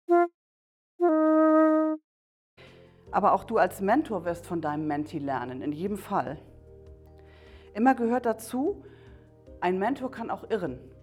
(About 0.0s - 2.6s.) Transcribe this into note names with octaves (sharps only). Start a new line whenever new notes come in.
F4
F4
D#4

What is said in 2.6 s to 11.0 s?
Aber auch du als Mentor wirst von deinem Menti lernen, in jedem Fall. Immer gehört dazu, ein Mentor kann auch irren.